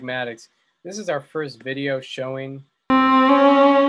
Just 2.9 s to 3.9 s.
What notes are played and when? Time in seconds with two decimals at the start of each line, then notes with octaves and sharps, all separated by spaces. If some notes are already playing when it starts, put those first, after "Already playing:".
Already playing: C4
3.29 C#4